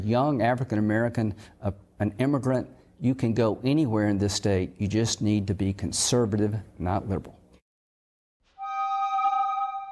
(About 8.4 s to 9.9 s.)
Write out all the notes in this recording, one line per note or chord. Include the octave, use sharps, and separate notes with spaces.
G5 D#6